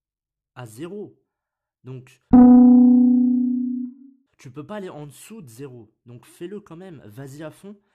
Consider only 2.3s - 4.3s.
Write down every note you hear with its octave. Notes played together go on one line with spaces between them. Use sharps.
B3 C#4